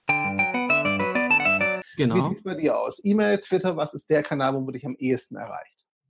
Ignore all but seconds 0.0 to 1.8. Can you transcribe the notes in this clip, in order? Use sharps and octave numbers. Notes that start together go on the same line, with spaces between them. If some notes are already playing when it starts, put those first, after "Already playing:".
D3 G5
G2
F#3 G5
B3 F#5
D3 E5
G2 D5
F#3 B4
B3 D5
D3 A5
F#5
G2 E5
F#3 D5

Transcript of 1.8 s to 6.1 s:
Genau. Wie sieht es bei dir aus? E-Mail, Twitter, was ist der Kanal, wo man dich am ehesten erreicht?